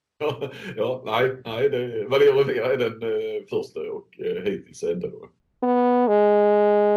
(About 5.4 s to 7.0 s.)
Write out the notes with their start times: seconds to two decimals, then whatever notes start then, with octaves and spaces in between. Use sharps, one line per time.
5.63 B3
6.08 G#3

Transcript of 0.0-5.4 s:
Ja, ja, nej, nej det, Valero Rivera är den eh, första och eh, hittills enda.